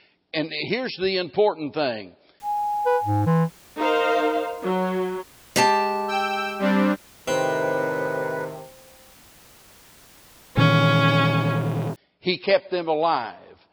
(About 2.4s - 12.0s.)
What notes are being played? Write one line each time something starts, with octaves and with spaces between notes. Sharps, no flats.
G#5
B4
G#2
E3 C6
D#4 A#4 C5 F5
F#3
G#3 G4 A5
G5 E6
G3 C4 D4
A2 C3 D#3 C4 B4
A#2 D#3 E3 C#4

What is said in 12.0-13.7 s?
He kept them alive.